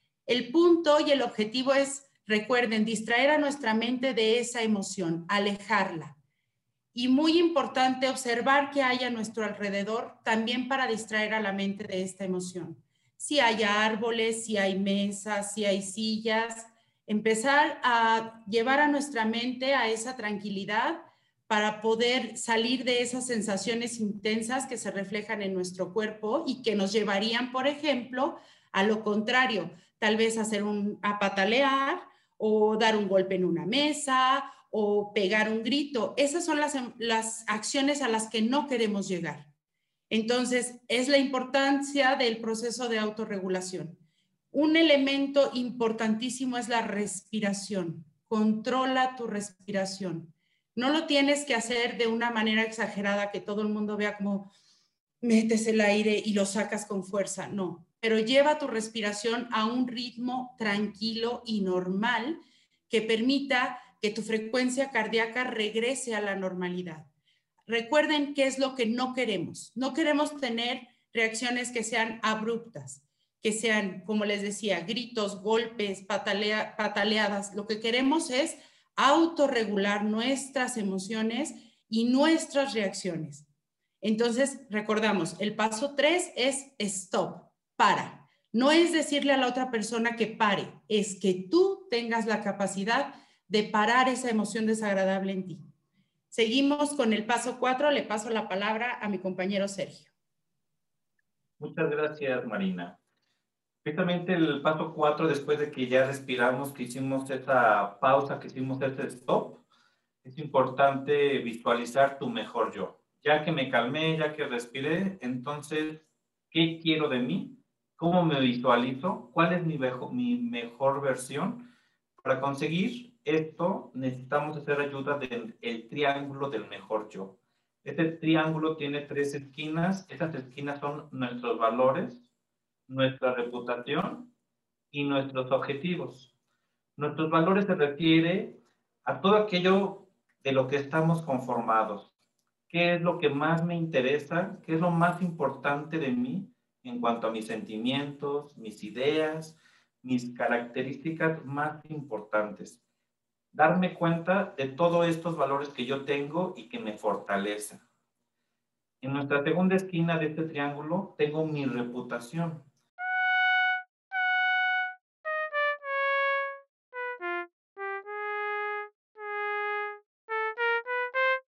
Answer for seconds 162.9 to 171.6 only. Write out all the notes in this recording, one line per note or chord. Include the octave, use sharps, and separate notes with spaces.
F#5
F#5
D#5
D5
C#5
B4
F4
G4
G#4
G#4
A4
A#4
B4
C5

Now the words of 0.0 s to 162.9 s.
El punto y el objetivo es, recuerden, distraer a nuestra mente de esa emoción, alejarla y muy importante observar que hay a nuestro alrededor también para distraer a la mente de esta emoción. Si hay árboles, si hay mesas, si hay sillas, empezar a llevar a nuestra mente a esa tranquilidad para poder salir de esas sensaciones intensas que se reflejan en nuestro cuerpo y que nos llevarían, por ejemplo, a lo contrario, tal vez hacer a patalear o dar un golpe en una mesa o pegar un grito. Esas son las, las acciones a las que no queremos llegar. Entonces, es la importancia del proceso de autorregulación. Un elemento importantísimo es la respiración. Controla tu respiración. No lo tienes que hacer de una manera exagerada que todo el mundo vea como metes el aire y lo sacas con fuerza. No, pero lleva tu respiración a un ritmo tranquilo y normal que permita que tu frecuencia cardíaca regrese a la normalidad. Recuerden qué es lo que no queremos. No queremos tener reacciones que sean abruptas, que sean, como les decía, gritos, golpes, pataleadas. Lo que queremos es autorregular nuestras emociones y nuestras reacciones. Entonces, recordamos, el paso tres es stop, para. No es decirle a la otra persona que pare, es que tú tengas la capacidad de parar esa emoción desagradable en ti. Seguimos con el paso cuatro, le paso la palabra a mi compañero Sergio. Muchas gracias, Marina. Precisamente el paso cuatro, después de que ya respiramos, que hicimos esa pausa, que hicimos ese stop, es importante visualizar tu mejor yo. Ya que me calmé, ya que respiré, entonces, ¿qué quiero de mí? ¿Cómo me visualizo? ¿Cuál es mi, mi mejor versión? Para conseguir esto, necesitamos hacer ayuda del el triángulo del mejor yo. Este triángulo tiene tres esquinas. Esas esquinas son nuestros valores, nuestra reputación y nuestros objetivos. Nuestros valores se refiere a todo aquello de lo que estamos conformados. ¿Qué es lo que más me interesa? ¿Qué es lo más importante de mí en cuanto a mis sentimientos, mis ideas, mis características más importantes? Darme cuenta de todos estos valores que yo tengo y que me fortalecen. En nuestra segunda esquina de este triángulo tengo mi reputación